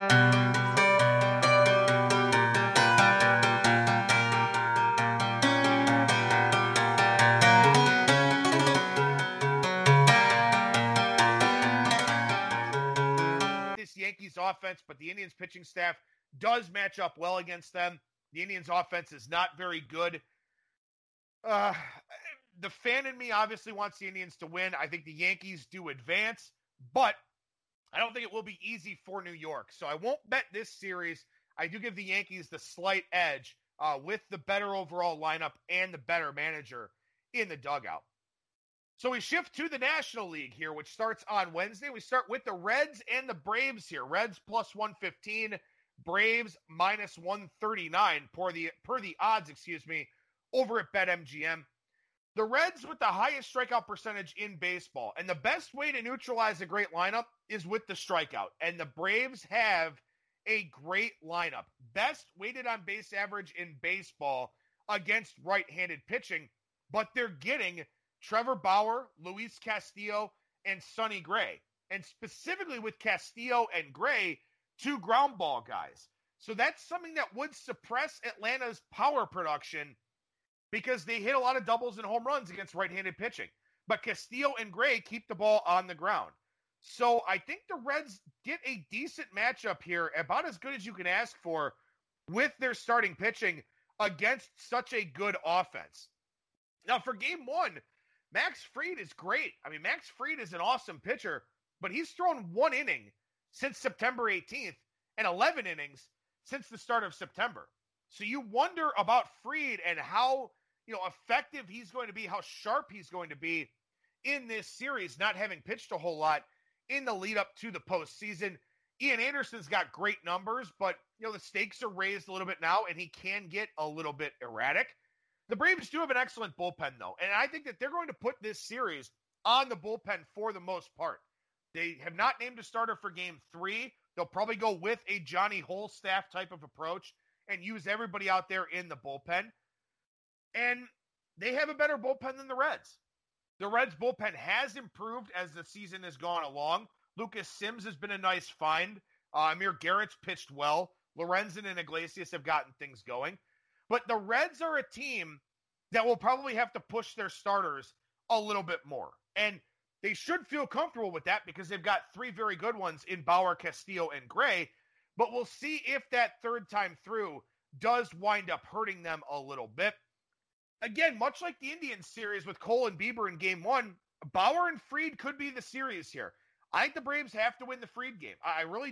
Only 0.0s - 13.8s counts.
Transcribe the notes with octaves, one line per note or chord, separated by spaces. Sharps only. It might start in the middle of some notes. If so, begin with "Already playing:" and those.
Already playing: G3
B2
G3
B2
G3 D5
B2
G3
B2 D5
G3
B2
G3
A#2
G3
A#2 B4
G3
A#2
G3
A#2
G3
A#2 A#4
G3
A#2
G3
A#2
G3
A#2 C#4
G3
A#2
G3 B3
A#2
G3
A#2
G3
A#2
F#3 A#3
C#3
B3
F#3
C#3 C#4
F#3
F#4
C#3 E4
D4
C#4
F#3 B3
C#3
F#3
C#3
F#3
C#3
G3 A#3
A#2
G3
A#2
G3
A#2
G3 B3
A#2
G3
A#3
B3
A#2 C#4
G3
A#2
C#3
C#3
E3
G3